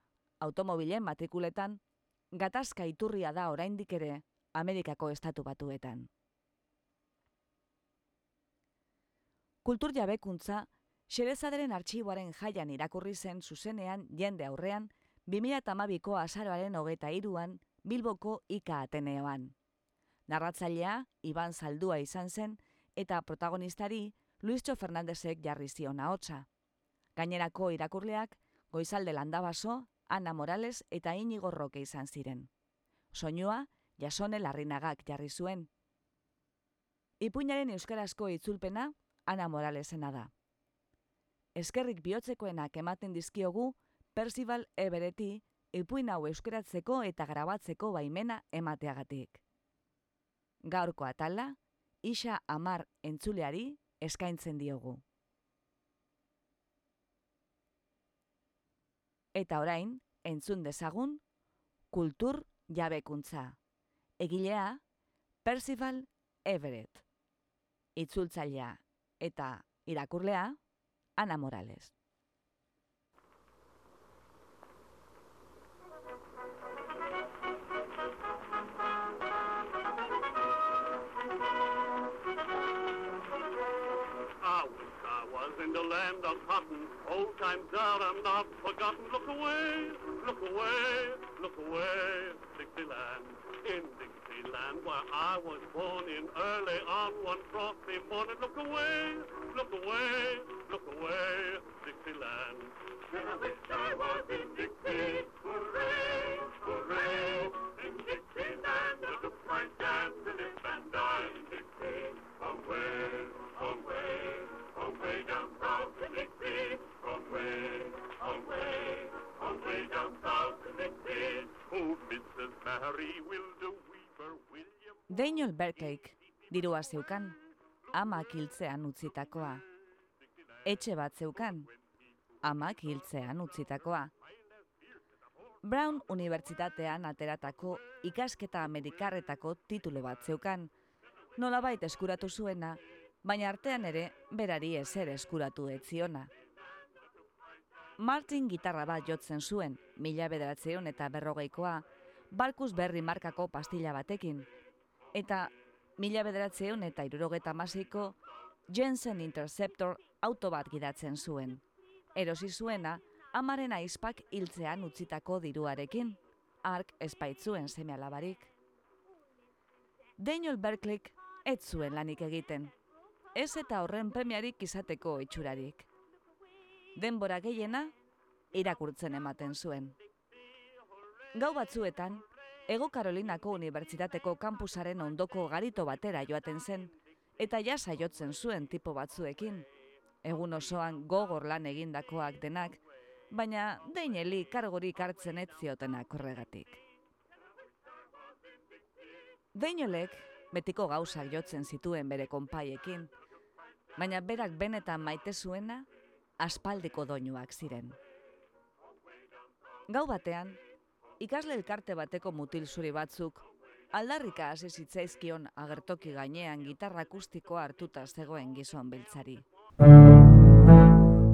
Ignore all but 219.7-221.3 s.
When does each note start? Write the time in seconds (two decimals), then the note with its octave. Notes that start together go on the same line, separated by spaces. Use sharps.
219.81 A1 A2 D3
220.67 E3